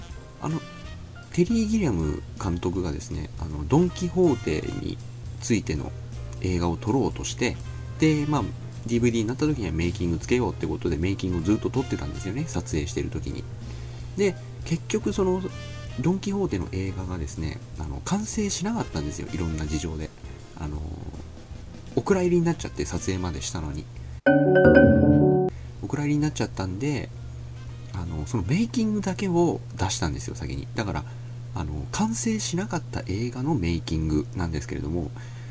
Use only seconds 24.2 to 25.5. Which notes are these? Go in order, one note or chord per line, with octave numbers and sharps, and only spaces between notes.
D3 C#4 C#5
F#3
C#5
D#2 C5
C#4 C#5
F1
D3
F#3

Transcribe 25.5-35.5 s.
お蔵入りになっちゃったんであのそのメイキングだけを出したんですよ先に。だからあの完成しなかった映画のメイキングなんですけれども